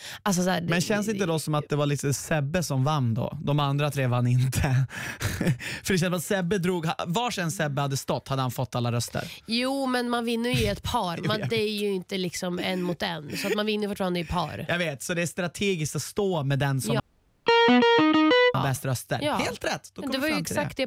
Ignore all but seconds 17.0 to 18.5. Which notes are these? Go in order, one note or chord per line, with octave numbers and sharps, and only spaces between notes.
A#4
B3
A#4
D#4
D#4
B4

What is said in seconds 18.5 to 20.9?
har bäst röster. Ja. Helt rätt. Det var ju exakt det.